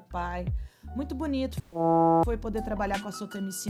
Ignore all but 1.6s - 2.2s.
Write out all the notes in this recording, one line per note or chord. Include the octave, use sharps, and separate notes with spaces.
E3